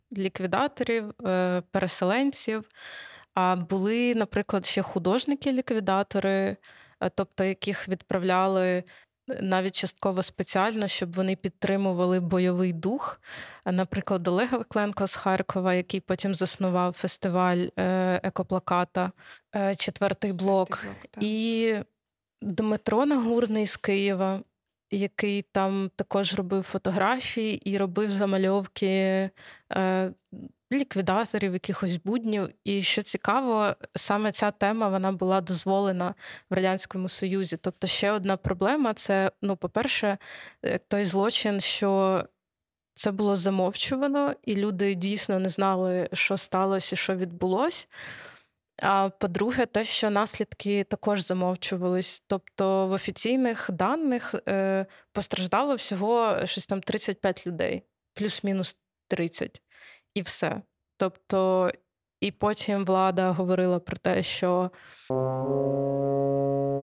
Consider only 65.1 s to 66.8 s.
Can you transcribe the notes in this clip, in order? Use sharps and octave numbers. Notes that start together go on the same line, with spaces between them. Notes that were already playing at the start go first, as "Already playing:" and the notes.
Already playing: C3
C#3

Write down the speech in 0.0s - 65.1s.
ліквідаторів, е, переселенців. А були, наприклад, ще художники-ліквідатори, е, тобто яких відправляли навіть частково спеціально, щоб вони підтримували бойовий дух. Наприклад, Олег Викленко з Харкова, який потім заснував фестиваль е, екоплаката, четвертий блок, блок і Дмитро Нагурний з Києва який там також робив фотографії і робив замальовки е, ліквідаторів, якихось буднів. І що цікаво, саме ця тема вона була дозволена в Радянському Союзі. Тобто, ще одна проблема це, ну, по-перше, е, той злочин, що. Це було замовчувано, і люди дійсно не знали, що сталося і що відбулося. А по-друге, те, що наслідки також замовчувались. Тобто в офіційних даних е, постраждало всього щось там 35 людей, плюс-мінус 30, і все. Тобто, і потім влада говорила про те, що